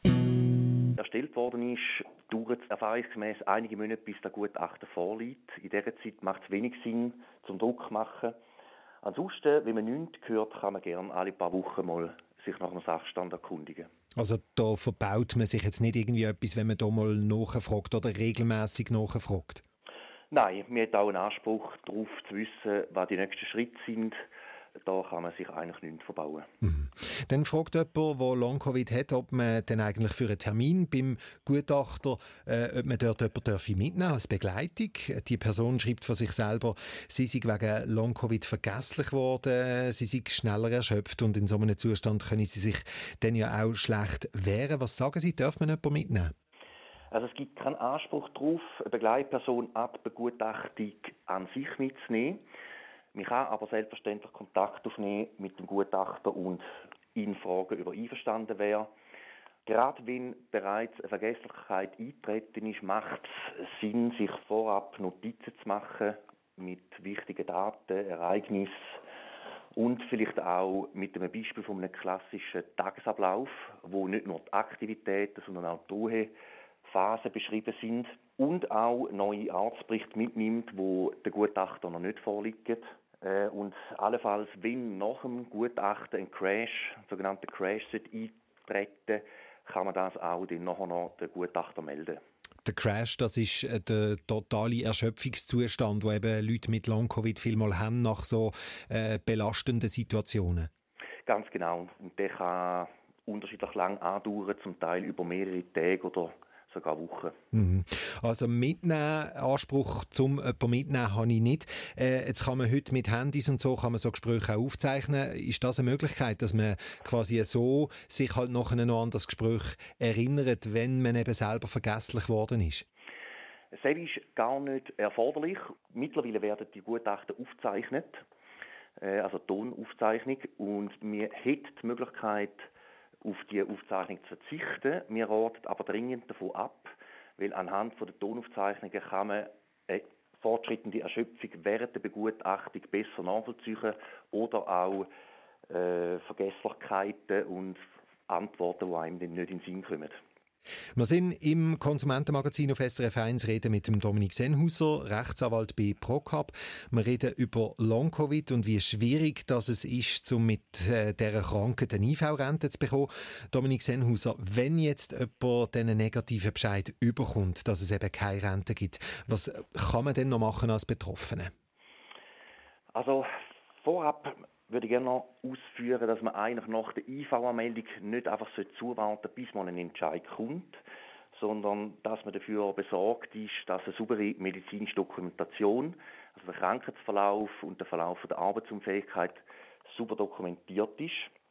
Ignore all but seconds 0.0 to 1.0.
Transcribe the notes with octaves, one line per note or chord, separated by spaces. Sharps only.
B2 E3 F#3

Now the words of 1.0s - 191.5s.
erstellt worden ist, dauert es erfahrungsgemäß einige Monate, bis der Gutachten vorliegt. In dieser Zeit macht es wenig Sinn, zum Druck zu machen. Ansonsten, wenn man nichts hört, kann man gerne alle paar Wochen mal sich nach einem Sachstand erkundigen. Also da verbaut man sich jetzt nicht irgendwie etwas, wenn man da mal nachfragt oder regelmäßig nachfragt? Nein, wir haben auch einen Anspruch darauf zu wissen, was die nächsten Schritte sind. Da kann man sich eigentlich nichts verbauen. Mhm. Dann fragt jemand, der Long-Covid hat, ob man dann eigentlich für einen Termin beim Gutachter, äh, ob man dort jemanden mitnehmen als Begleitung. Die Person schreibt von sich selber, sie sei wegen Long-Covid vergesslich geworden, sie sei schneller erschöpft und in so einem Zustand können sie sich dann ja auch schlecht wehren. Was sagen Sie, darf man jemanden mitnehmen? Also es gibt keinen Anspruch darauf, eine Begleitperson ab Begutachtung an sich mitzunehmen. Man kann aber selbstverständlich Kontakt aufnehmen mit dem Gutachter und ihn fragen, ob er einverstanden wäre. Gerade wenn bereits eine Vergesslichkeit eintreten ist, macht es Sinn, sich vorab Notizen zu machen mit wichtigen Daten, Ereignissen und vielleicht auch mit einem Beispiel von einem klassischen Tagesablauf, wo nicht nur die Aktivitäten, sondern auch die Ruhe Phasen beschrieben sind und auch neue Arztberichte mitnimmt, wo der Gutachter noch nicht vorliegt. Äh, und allenfalls, wenn nach dem Gutachten ein Crash, ein sogenannter Crash eintreten kann man das auch dann nachher noch den Gutachter melden. Der Crash, das ist äh, der totale Erschöpfungszustand, wo eben Leute mit Long-Covid vielmal haben nach so äh, belastenden Situationen. Ganz genau. Und der kann unterschiedlich lang andauern, zum Teil über mehrere Tage oder sogar Wochen. Mhm. Also mitnehmen, Anspruch zum jemanden mitnehmen habe ich nicht. Äh, jetzt kann man heute mit Handys und so kann man so Gespräche auch aufzeichnen. Ist das eine Möglichkeit, dass man quasi so sich halt noch an das Gespräch erinnert, wenn man eben selber vergesslich geworden ist? Es ist gar nicht erforderlich. Mittlerweile werden die Gutachten aufgezeichnet, äh, also Tonaufzeichnung, und wir hätten die Möglichkeit, auf die Aufzeichnung zu verzichten. Wir raten aber dringend davon ab, weil anhand der Tonaufzeichnungen kann man eine fortschreitende Erschöpfung während der Begutachtung besser nachvollziehen oder auch äh, Vergesslichkeiten und Antworten, die einem nicht in den Sinn kommen. Wir sind im Konsumentenmagazin auf SRF 1 reden mit dem Dominik Senhauser, Rechtsanwalt bei Procap. Wir reden über Long-Covid und wie schwierig das es ist, um mit äh, dieser Krankheit eine IV-Rente zu bekommen. Dominik Senhauser, wenn jetzt jemand diesen negativen Bescheid überkommt, dass es eben keine Rente gibt, was kann man denn noch machen als Betroffene? Also vorab würde gerne noch ausführen, dass man eigentlich nach der IV-Anmeldung nicht einfach zuwarten bis man ein Entscheid kommt, sondern dass man dafür besorgt ist, dass eine saubere medizinische Dokumentation, also der Krankheitsverlauf und der Verlauf der Arbeitsunfähigkeit super dokumentiert ist.